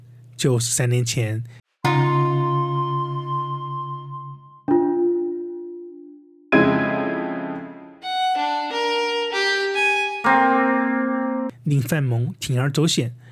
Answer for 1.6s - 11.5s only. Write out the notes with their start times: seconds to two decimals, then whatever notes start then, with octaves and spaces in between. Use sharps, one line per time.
1.84 C#3 D#4 F4 A#5 C6
4.68 D4 F4
6.52 F2 C#3 G#3 E4 G#6 D#7
8.03 F#5
8.37 D4
8.72 A#4
9.32 G4
9.75 G#5
10.24 A#3 C4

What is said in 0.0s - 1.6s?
就是三年前。